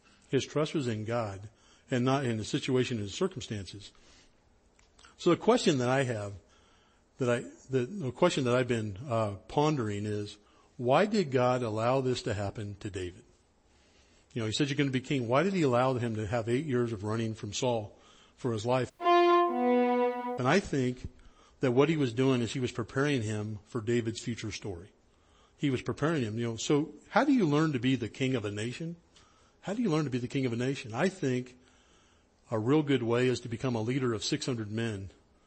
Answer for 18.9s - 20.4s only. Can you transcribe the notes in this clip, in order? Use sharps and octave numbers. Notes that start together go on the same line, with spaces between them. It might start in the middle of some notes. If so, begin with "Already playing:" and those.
F4
B3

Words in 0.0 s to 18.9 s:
His trust was in God and not in the situation and the circumstances. So the question that I have, that I, the, the question that I've been uh, pondering is, why did God allow this to happen to David? You know, he said you're going to be king. Why did he allow him to have eight years of running from Saul for his life?